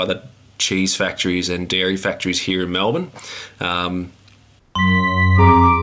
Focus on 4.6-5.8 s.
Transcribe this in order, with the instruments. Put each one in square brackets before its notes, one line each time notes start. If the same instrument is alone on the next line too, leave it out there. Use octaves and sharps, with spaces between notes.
[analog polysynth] F#2 B6 [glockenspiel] C6
[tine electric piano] F2 G#4 A#5 [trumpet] D6